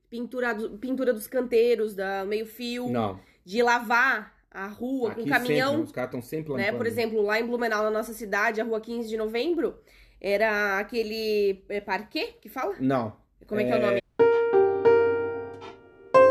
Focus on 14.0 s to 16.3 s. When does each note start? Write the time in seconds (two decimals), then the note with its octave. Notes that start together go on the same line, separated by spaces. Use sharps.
14.19 A#4
14.53 G4
14.85 A#4
16.14 C5